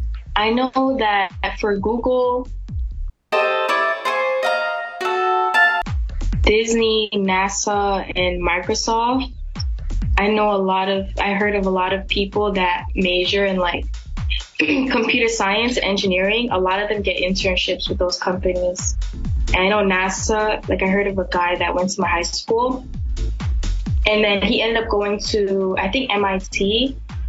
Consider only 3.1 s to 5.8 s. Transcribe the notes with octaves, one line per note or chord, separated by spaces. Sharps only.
G4 A4 C5 D#5
E4 C#5 D5
C5 G#5 C#6
D#5 F5 A#5
F#4 A4
F5 A5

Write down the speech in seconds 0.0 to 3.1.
I know that for Google,